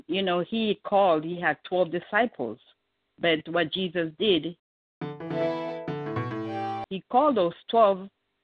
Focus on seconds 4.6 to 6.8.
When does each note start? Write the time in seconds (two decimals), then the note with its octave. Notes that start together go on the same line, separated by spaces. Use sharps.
5.01 D3
5.20 E3
5.29 D3 B3 E4 A4
5.40 E3
5.88 D3
6.06 A2
6.16 B2
6.31 A2
6.45 G4 D5 G5